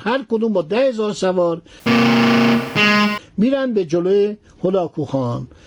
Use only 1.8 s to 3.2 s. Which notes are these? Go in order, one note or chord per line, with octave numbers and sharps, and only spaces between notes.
C3 A#3
G#3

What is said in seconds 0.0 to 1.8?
هر کدوم با ده هزار سوار